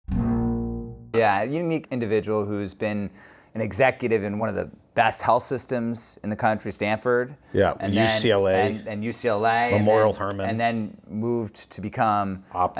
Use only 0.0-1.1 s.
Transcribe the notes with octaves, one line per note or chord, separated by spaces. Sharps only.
A#1 G3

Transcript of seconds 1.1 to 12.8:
Yeah, a unique individual who's been an executive in one of the best health systems in the country, Stanford. Yeah, and UCLA. Then, and, and UCLA. and Memorial then- Hermann. And then moved to become Optum.